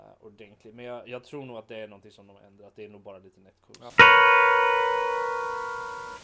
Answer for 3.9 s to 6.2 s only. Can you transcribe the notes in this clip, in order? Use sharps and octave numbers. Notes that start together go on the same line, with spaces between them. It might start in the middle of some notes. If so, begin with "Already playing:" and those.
A#4 B4 C#5